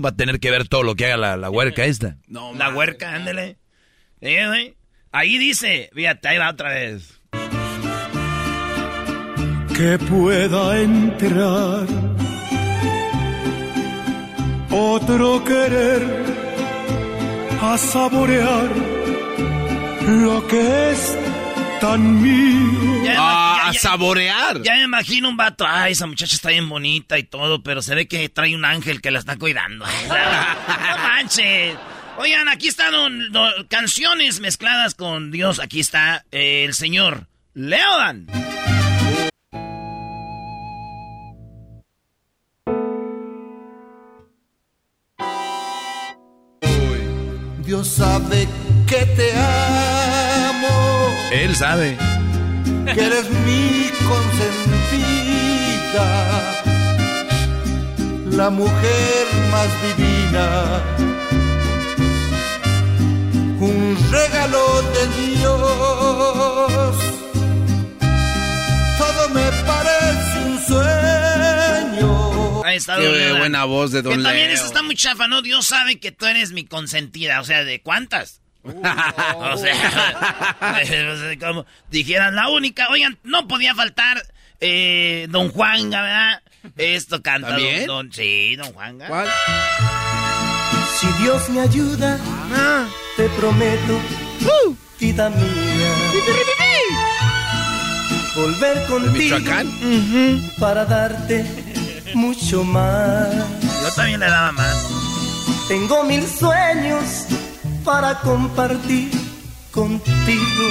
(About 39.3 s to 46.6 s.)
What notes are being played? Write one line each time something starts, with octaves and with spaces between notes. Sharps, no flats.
A#1 A2 E3 G#5
A3 B3 A4
F#3 B3 C4 E4 G4 G5 B5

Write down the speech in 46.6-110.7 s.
Dios sabe que te amo, Él sabe. que eres mi consentida, la mujer más divina, un regalo de Dios. Todo me parece. Ahí está Qué don buena voz de Don Que también Leo. eso está muy chafa, ¿no? Dios sabe que tú eres mi consentida. O sea, ¿de cuántas? o sea, dijeran la única. Oigan, no podía faltar eh, Don Juan, ¿verdad? Esto canta don, ¿También? don- Sí, Don Juan. ¿Cuál? Si Dios me ayuda, te prometo, vida mía, volver contigo Michoacán? para darte mucho más. Yo también le daba más. Tengo mil sueños para compartir contigo.